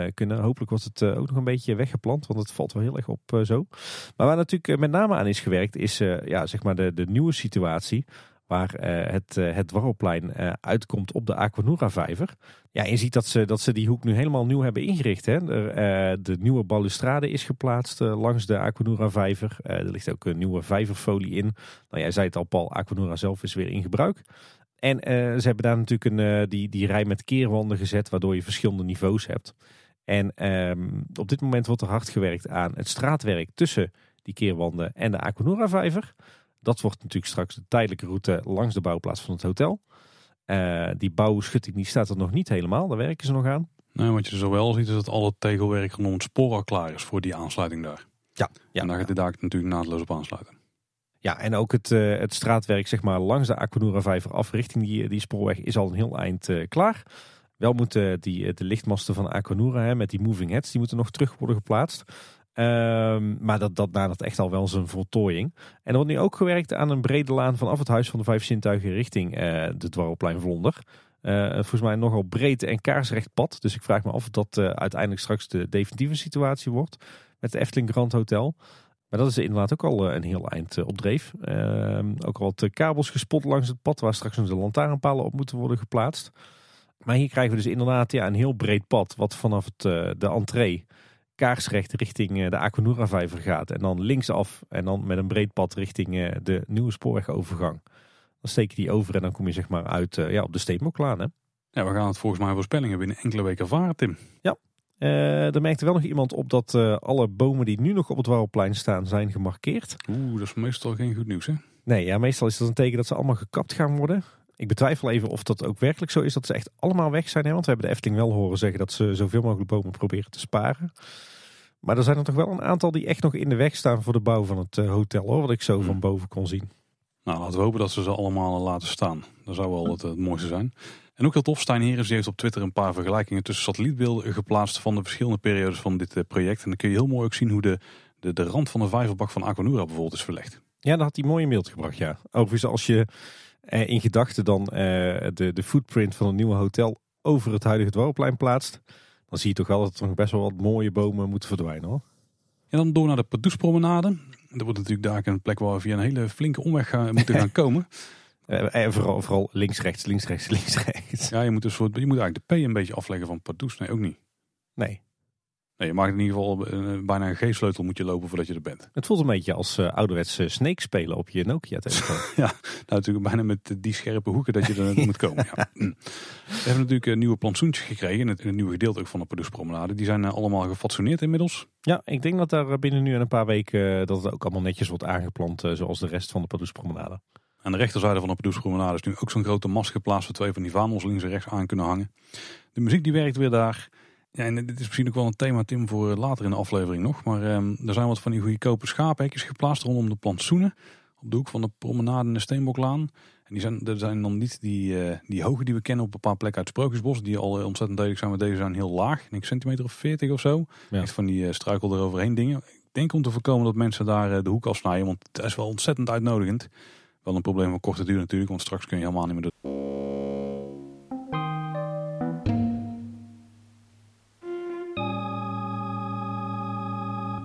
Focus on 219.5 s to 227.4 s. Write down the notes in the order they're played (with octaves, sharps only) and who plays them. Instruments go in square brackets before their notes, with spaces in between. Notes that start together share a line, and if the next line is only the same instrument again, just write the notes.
[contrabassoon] C#2
[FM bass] C4
[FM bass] D#3 [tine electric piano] G5 C6 D#6
[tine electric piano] D5
[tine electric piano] E3 [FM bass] B3
[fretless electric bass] G#2 A#3
[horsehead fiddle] F4
[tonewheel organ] A2 G3 C#4 G#5 D#6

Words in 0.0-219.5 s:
kunnen. Hopelijk wordt het ook nog een beetje weggeplant, want het valt wel heel erg op zo. Maar waar natuurlijk met name aan is gewerkt, is ja, zeg maar de, de nieuwe situatie waar uh, het, uh, het Dwarrelplein uh, uitkomt op de Aquanura vijver. Ja, je ziet dat ze, dat ze die hoek nu helemaal nieuw hebben ingericht. Hè. Er, de nieuwe balustrade is geplaatst langs de Aquanura vijver. er ligt ook een nieuwe vijverfolie in. Nou, jij zei het al Paul, Aquanura zelf is weer in gebruik. En ze hebben daar natuurlijk een, die, die rij met keerwanden gezet, waardoor je verschillende niveaus hebt. En ehm, op dit moment wordt er hard gewerkt aan het straatwerk tussen die keerwanden en de Aquanura vijver. Dat wordt natuurlijk straks de tijdelijke route langs de bouwplaats van het hotel. Uh, die bouwschutting die staat er nog niet helemaal, daar werken ze nog aan. Nee, wat je zo wel ziet is dat al het tegelwerk rondom het spoor al klaar is voor die aansluiting daar. Ja, ja en daar gaat de daar natuurlijk naadloos op aansluiten. Ja, en ook het, uh, het straatwerk zeg maar, langs de Aquanura vijver af richting die, die spoorweg is al een heel eind uh, klaar. Wel moeten die, de lichtmasten van Aquanura hè, met die moving heads, die moeten nog terug worden geplaatst. Um, maar dat, dat nadert echt al wel zijn voltooiing. En er wordt nu ook gewerkt aan een brede laan vanaf het Huis van de Vijf Zintuigen richting uh, de Dwarrelplein Vlonder. Uh, volgens mij nogal breed en kaarsrecht pad. Dus ik vraag me af of dat uh, uiteindelijk straks de definitieve situatie wordt met de Efteling Grand Hotel. Maar dat is inderdaad ook al een heel eind op dreef. Ehm, ook al wat kabels gespot langs het pad waar straks onze lantaarnpalen op moeten worden geplaatst. Maar hier krijgen we dus inderdaad ja, een heel breed pad wat vanaf het, de entree kaarsrecht richting eh, de Aquanura vijver gaat. En dan linksaf en dan met een breed pad richting eh, de nieuwe spoorwegovergang. Dan steek je die over en dan kom je zeg maar uit eh, ja, op de Steenboklaan. Hè? Ja, we gaan het volgens mij voorspellingen binnen enkele weken ervaren, Tim. Ja, uh, er merkte wel nog iemand op dat alle bomen die nu nog op het Warrelplein staan zijn gemarkeerd. Oeh, dat is meestal geen goed nieuws hè? Nee, ja, meestal is dat een teken dat ze allemaal gekapt gaan worden. Ik betwijfel even of dat ook werkelijk zo is dat ze echt allemaal weg zijn. Hè? Want we hebben de Efteling wel horen zeggen dat ze zoveel mogelijk bomen proberen te sparen. Maar er zijn er toch wel een aantal die echt nog in de weg staan voor de bouw van het eh, hotel hoor. Wat ik zo van hmm. boven kon zien. Nou, laten we hopen dat ze ze allemaal laten staan. Dat zou wel het, het mooiste zijn. En ook heel tof, Stijn Heres heeft op Twitter een paar vergelijkingen tussen satellietbeelden geplaatst van de verschillende periodes van dit eh, project. En dan kun je heel mooi ook zien hoe de, de, de rand van de vijverbak van Aquanura bijvoorbeeld is verlegd. Ja, dat had hij mooi in beeld gebracht, ja. Overigens, als je eh, in gedachten dan de, de footprint van een nieuwe hotel over het huidige dwarrelplein plaatst, dan zie je toch wel dat er nog best wel wat mooie bomen moeten verdwijnen hoor. En dan door naar de Padoespromenade. Dat wordt natuurlijk daar een plek waar we via een hele flinke omweg gaan, moeten gaan komen. En eh, vooral, vooral links, rechts, links, rechts, links, rechts. Ja, je moet, dus voor, je moet eigenlijk de P een beetje afleggen van Padoes. Nee, ook niet. Nee. Je maakt in ieder geval uh, bijna een G-sleutel moet je lopen voordat je er bent. Het voelt een beetje als uh, ouderwetse Snake spelen op je Nokia telefoon. ja, nou, natuurlijk bijna met die scherpe hoeken dat je er moet komen. Ja. Mm. We hebben natuurlijk uh, nieuwe plantsoentjes gekregen in het, in het nieuwe gedeelte ook van de Pardoespromenade. Die zijn allemaal gefatsoeneerd inmiddels. Ja, ik denk dat daar binnen nu en een paar weken dat het ook allemaal netjes wordt aangeplant zoals de rest van de Pardoespromenade. Aan de rechterzijde van de Pardoespromenade is nu ook zo'n grote mast geplaatst waar twee van die vaandels links en rechts aan kunnen hangen. De muziek die werkt weer daar. Ja, en dit is misschien ook wel een thema, Tim, voor later in de aflevering nog. Maar um, er zijn wat van die goedkope schaaphekjes geplaatst rondom de plantsoenen. Op de hoek van de promenade in de Steenbokllaan. En die zijn, er zijn dan niet die, uh, die hoge die we kennen op een paar plekken uit Sprookjesbos. Die al ontzettend duidelijk zijn, maar deze zijn heel laag. Een centimeter of 40 of zo. Ja. Echt van die uh, struikel eroverheen dingen. Ik denk om te voorkomen dat mensen daar uh, de hoek afsnijden. Want het is wel ontzettend uitnodigend. Wel een probleem van korte duur natuurlijk, want straks kun je helemaal niet meer door